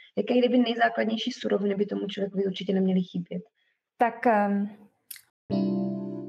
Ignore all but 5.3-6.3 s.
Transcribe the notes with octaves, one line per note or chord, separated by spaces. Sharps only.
C3 G3 D4 E4 F4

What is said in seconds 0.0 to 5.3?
Jaké kdyby nejzákladnější suroviny by tomu člověku určitě neměly chybět? Tak um,